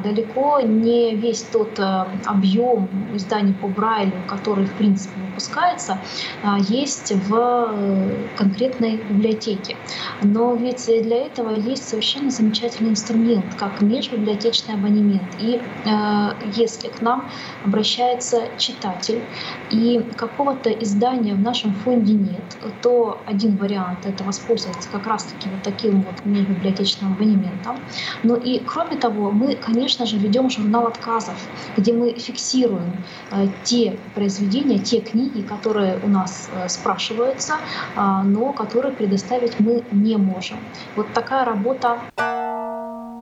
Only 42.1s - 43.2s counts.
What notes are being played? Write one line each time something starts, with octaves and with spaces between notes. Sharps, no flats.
A#3 E5 F#5 A5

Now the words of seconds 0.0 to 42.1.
далеко не весь тот э, объем изданий по Брайлю, который в принципе выпускается, а, есть в э, конкретной библиотеке. Но ведь для этого есть совершенно замечательный инструмент, как межбиблиотечный абонемент. И э, если к нам обращается читатель и какого-то издания в нашем фонде нет, то один вариант— это воспользоваться как раз-таки вот таким вот межбиблиотечным абонементом. Но и кроме того, мы, конечно же, ведем журнал отказов, где мы фиксируем э, те произведения, те книги, которые у нас э, спрашиваются, э, но которые предоставить мы не можем. Вот такая работа